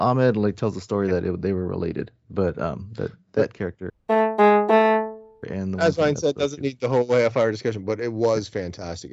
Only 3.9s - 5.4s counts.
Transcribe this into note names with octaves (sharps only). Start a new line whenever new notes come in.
A3
G#3
A3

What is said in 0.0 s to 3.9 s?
Ahmed like tells the story that it, they were related, but um that that character